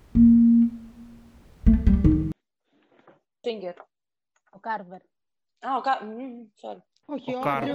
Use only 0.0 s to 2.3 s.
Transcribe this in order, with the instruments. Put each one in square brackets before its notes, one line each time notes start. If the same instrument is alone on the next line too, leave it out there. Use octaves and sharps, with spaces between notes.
[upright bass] A#3
A3
G3
D#3